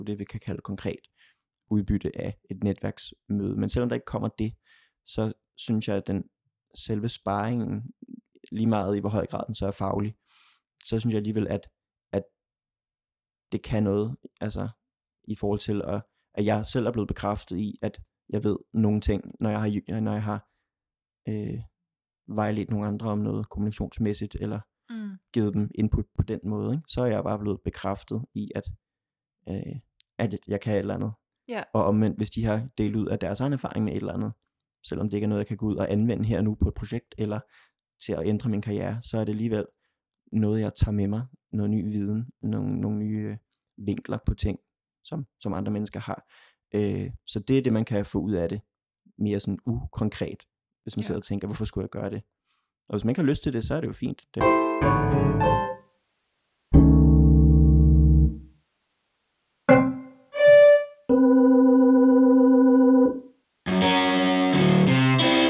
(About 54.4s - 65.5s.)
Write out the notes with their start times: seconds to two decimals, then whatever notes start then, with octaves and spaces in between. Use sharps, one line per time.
54.41 A3 E4 G4 C5
54.82 A1 G#2 D3 B3 C#5
55.10 F#2 C#3
55.40 G3 C5 A5
56.73 C#2 D#3 A3 C#4
59.69 C4
60.33 D5
61.09 C4 B4
63.67 F#2
63.82 C#4 A#4
64.54 D2 F#3
64.87 C3
65.19 C4 E4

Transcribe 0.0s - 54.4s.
det, vi kan kalde konkret udbytte af et netværksmøde. Men selvom der ikke kommer det, så synes jeg, at den selve sparringen, lige meget i hvor høj grad den så er faglig, så synes jeg alligevel, at, at det kan noget, altså i forhold til, at, at jeg selv er blevet bekræftet i, at jeg ved nogle ting, når jeg har, når jeg har øh, vejledt nogle andre om noget kommunikationsmæssigt, eller Mm. givet dem input på den måde, ikke? så er jeg bare blevet bekræftet i, at, øh, at jeg kan et eller andet. Ja. Og omvendt, hvis de har delt ud af deres egen erfaring med et eller andet, selvom det ikke er noget, jeg kan gå ud og anvende her nu på et projekt, eller til at ændre min karriere, så er det alligevel noget, jeg tager med mig, noget ny viden, nogle, nogle nye øh, vinkler på ting, som, som andre mennesker har. Øh, så det er det, man kan få ud af det, mere sådan ukonkret, hvis man Ja. sidder og tænker, hvorfor skulle jeg gøre det? Og hvis man ikke har lyst til det, så er det jo fint. Det er